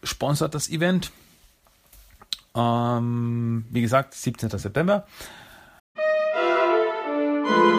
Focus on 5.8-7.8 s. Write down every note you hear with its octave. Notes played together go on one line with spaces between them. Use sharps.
D#5
F4 G4 B4 E5 F5
A4
D4
F3 G#3 A3 B4 B5 C6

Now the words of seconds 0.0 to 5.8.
sponsert das Event. Ähm, wie gesagt, 17. September.